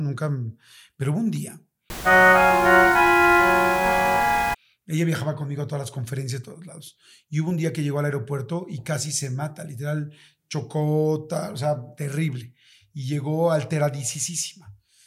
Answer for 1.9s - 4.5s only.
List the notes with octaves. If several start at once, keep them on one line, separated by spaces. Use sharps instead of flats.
F#3 D#5 F#5
F5 G#5
F4
F#5 A#5
F4 G#5 B5
F#3
A#3